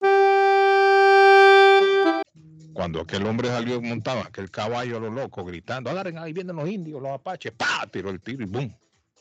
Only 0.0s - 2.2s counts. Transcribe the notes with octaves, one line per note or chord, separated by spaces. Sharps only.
G4
G4
E4